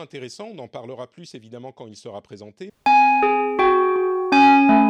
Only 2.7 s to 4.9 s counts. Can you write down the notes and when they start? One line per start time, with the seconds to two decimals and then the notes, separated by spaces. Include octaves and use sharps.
2.86 C4 G#5
3.23 G#4
3.59 F#4 G5
3.96 F#4
4.32 C#4 G#5
4.69 A3